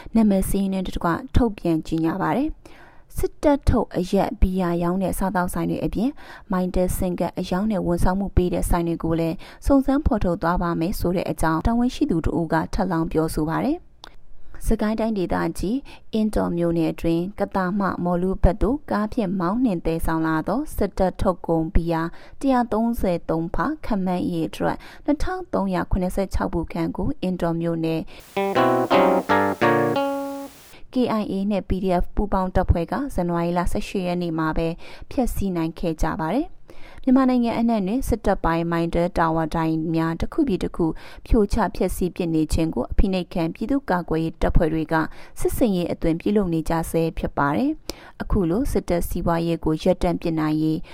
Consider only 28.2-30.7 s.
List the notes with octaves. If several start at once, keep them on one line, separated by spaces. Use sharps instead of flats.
G3
B2 C4 E4 F#4
F#3 G3 C4 C#4 D#4 F4
G2 A4 D5 F5 G#5 A#5
A#2 D3 A#3 C#5 D5 A#5
C#4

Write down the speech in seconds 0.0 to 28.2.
နာမည်စင်းနဲ့တကွထုတ်ပြန်ကြေညာပါတယ်။စစ်တပ်ထုတ်အရက်ဘီယာရောင်းတဲ့စားသောက်ဆိုင်တွေအပြင်မိုင်းတဲစင်ကအယောင်းနဲ့ဝန်ဆောင်မှုပေးတဲ့ဆိုင်တွေကိုလည်းစုံစမ်းဖော်ထုတ်သွားပါမယ်ဆိုတဲ့အကြောင်းတာဝန်ရှိသူတို့ကထပ်လောင်းပြောဆိုပါတယ်စကိုင်းတိုင်းဒေသကြီးအင်တော်မြို့နယ်အတွင်းကတာမမော်လူဘတ်တို့ကားဖြင့်မောင်းနှင်သေးဆောင်လာသောစစ်တပ်ထုတ်ကုန်ဘီယာ 133ဖာခမန်းရေးအတွက်2386ဘူးခန့်ကိုအင်တော်မြို့နယ်